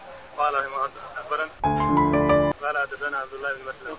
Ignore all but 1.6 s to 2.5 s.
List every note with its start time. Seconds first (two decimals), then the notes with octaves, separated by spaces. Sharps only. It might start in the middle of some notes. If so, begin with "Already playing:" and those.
1.64 D2 G#5
1.80 C6
1.89 D3 F3
1.97 B5
2.12 D2 D5
2.29 D5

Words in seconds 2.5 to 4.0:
قال حدثنا عبد الله بن مسلم.